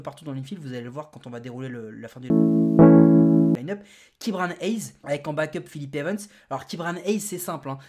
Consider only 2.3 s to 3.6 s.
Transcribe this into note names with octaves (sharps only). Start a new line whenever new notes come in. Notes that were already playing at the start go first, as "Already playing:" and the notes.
Already playing: E3 A3 C#4 E4
E3 A3 C#4 E4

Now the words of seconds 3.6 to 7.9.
line-up. Kibran Hayes, avec en backup Philippe Evans. Alors Kibran Hayes, c'est simple, hein.